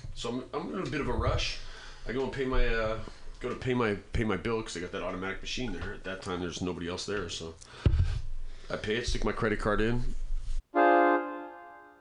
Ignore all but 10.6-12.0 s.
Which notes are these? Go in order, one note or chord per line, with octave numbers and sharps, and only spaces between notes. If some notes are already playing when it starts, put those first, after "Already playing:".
D4 F4 G#4 C5 F5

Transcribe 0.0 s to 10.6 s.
so I'm, I'm in a bit of a rush. I go and pay my, uh, go to pay my pay my bill because I got that automatic machine there. At that time, there's nobody else there, so I pay it, stick my credit card in,